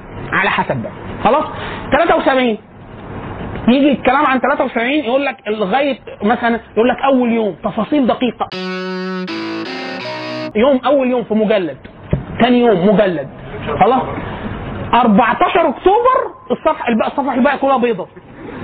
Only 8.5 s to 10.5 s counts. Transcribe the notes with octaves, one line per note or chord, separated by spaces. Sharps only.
F#3
A2 E3
F#3 C4
B2 D#4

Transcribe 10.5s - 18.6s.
يوم أول يوم في مجلد. ثاني يوم مجلد. خلاص؟ 14 أكتوبر الصفحة الباقي الصفحة الباقي كلها بيضاء